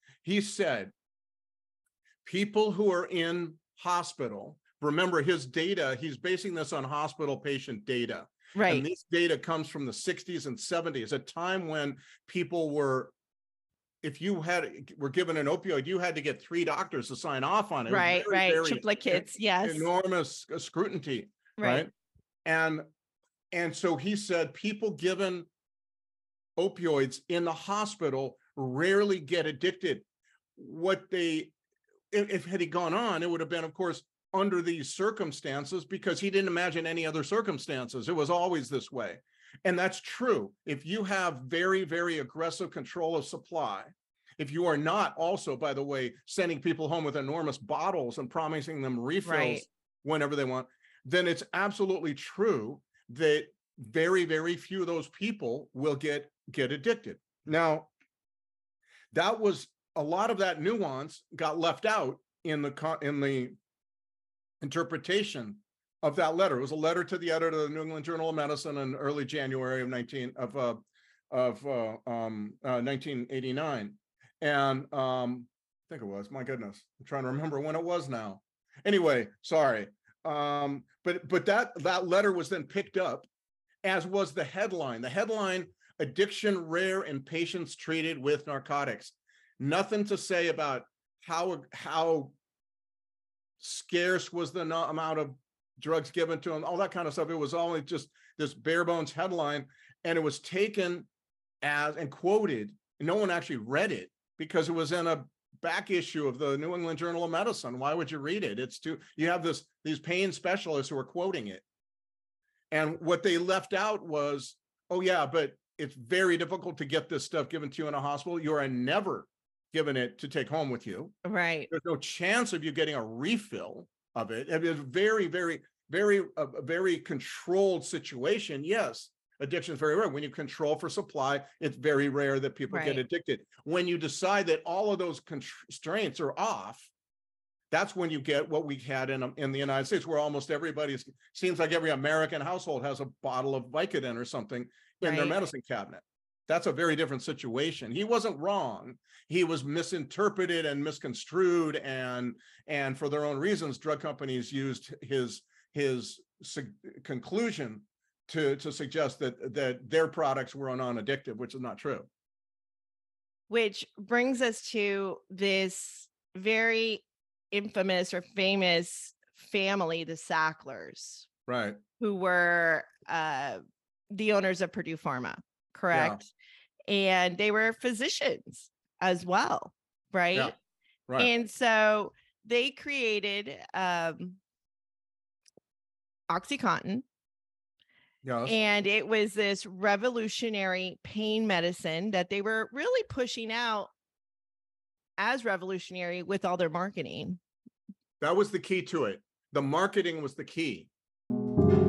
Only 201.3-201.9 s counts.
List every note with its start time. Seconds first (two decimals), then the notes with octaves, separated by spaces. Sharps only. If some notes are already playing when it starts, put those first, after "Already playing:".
Already playing: B2 G#3
201.57 F#2 C#3 F3 G#3 G4
201.69 F#4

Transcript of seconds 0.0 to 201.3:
He said, people who are in hospital, remember his data, he's basing this on hospital patient data. right. And this data comes from the 60s and 70s, a time when people were, if you had were given an opioid, you had to get three doctors to sign off on it. It right very, right. very triplicates yes. Enormous scrutiny right. right? And and so he said people given opioids in the hospital rarely get addicted. What they if, if had he gone on it would have been of course under these circumstances because he didn't imagine any other circumstances. It was always this way. And that's true. If you have very very aggressive control of supply if you are not also by the way sending people home with enormous bottles and promising them refills Right. whenever they want then it's absolutely true that very very few of those people will get get addicted. Now that was a lot of that nuance got left out in the in the interpretation of that letter. It was a letter to the editor of the new england journal of medicine in early january of 19 of uh of uh, um uh, 1989 and um i think it was my goodness i'm trying to remember when it was now. Anyway sorry. Um but but that that letter was then picked up as was the headline. The headline addiction rare in patients treated with narcotics nothing to say about how how scarce was the amount of drugs given to them all that kind of stuff it was only just this bare bones headline and it was taken as and quoted and no one actually read it because it was in a back issue of the New England Journal of Medicine. Why would you read it? It's too you have this these pain specialists who are quoting it. And what they left out was, oh yeah, but it's very difficult to get this stuff given to you in a hospital. You are a never given it to take home with you. right There's no chance of you getting a refill of it. It is very, very, very, a a very controlled situation. Yes, addiction is very rare. When you control for supply, it's very rare that people get addicted. When you decide that all of those constraints are off, that's when you get what we had in in the United States, where almost everybody seems like every American household has a bottle of Vicodin or something in their medicine cabinet. That's a very different situation. He wasn't wrong. He was misinterpreted and misconstrued, and and for their own reasons, drug companies used his his su- conclusion to to suggest that that their products were non-addictive, which is not true. which brings us to this very infamous or famous family, the Sacklers, Right. who were uh, the owners of Purdue Pharma, correct? And they were physicians as well, right? Right. And so they created um, OxyContin, yes. and it was this revolutionary pain medicine that they were really pushing out as revolutionary with all their marketing. That was the key to it. the marketing was the key.